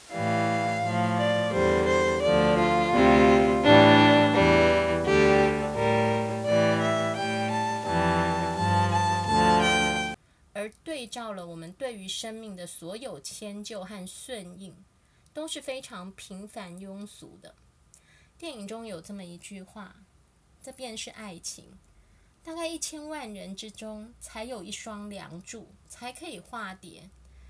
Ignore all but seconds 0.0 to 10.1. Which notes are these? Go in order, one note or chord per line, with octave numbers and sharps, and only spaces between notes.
A2 E3 G3 F5
A2 F3
D5
E2 D3 G3 C5
C5
D2 D3 F3 D5
F4
D2 C3 G3
A2 E3 G3 D4
E2 E3 G3
D2 D3 G3 G4
A2 G3 A#4
A2 E3 G3 D5
E5
A2 G3 G5
A5
F2 E3 G3 A5
G2 F3 A5
A5
D2 D3 F3 A5
G5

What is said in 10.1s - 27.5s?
而对照了我们对于生命的所有迁就和顺应，都是非常平凡庸俗的。电影中有这么一句话：“这便是爱情，大概一千万人之中，才有一双梁柱，才可以化蝶，